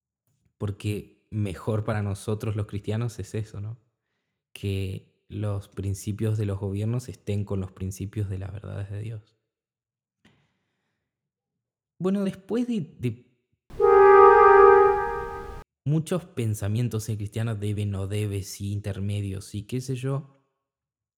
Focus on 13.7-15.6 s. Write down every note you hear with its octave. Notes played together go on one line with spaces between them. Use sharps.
G4 G#4 A#4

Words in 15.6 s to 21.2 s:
muchos pensamientos en cristianos, debe, no debe, sí, intermedios, y qué sé yo,